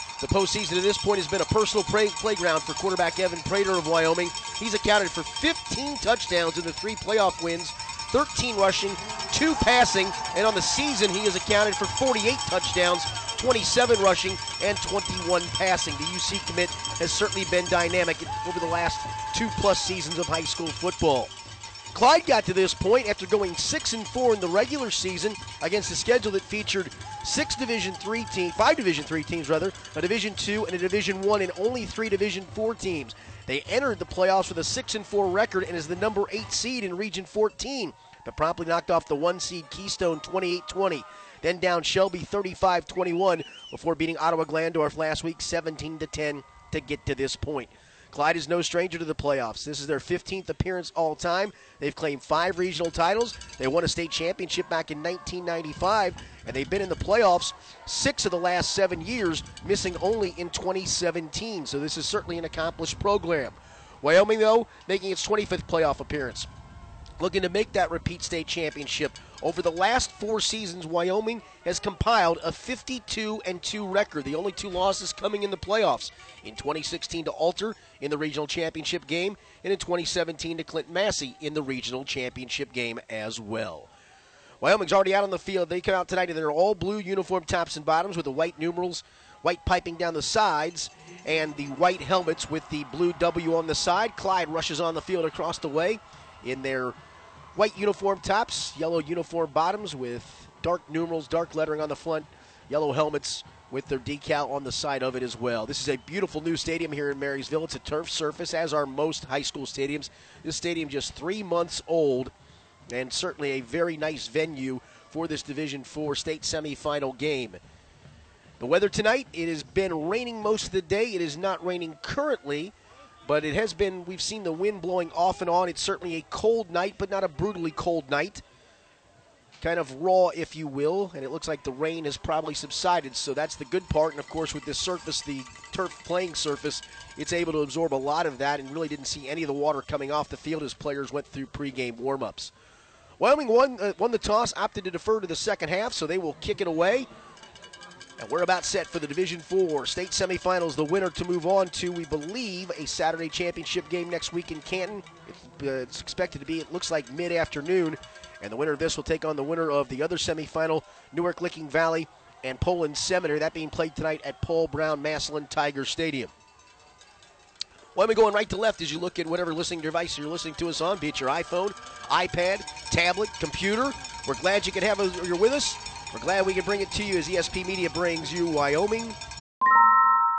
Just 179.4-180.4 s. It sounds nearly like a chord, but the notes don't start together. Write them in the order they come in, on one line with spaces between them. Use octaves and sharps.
C6 A#6 E6 A#5